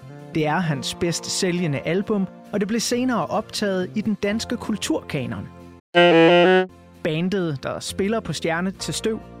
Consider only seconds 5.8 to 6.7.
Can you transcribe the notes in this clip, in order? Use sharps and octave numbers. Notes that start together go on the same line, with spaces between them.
F3
E3
F3
F#3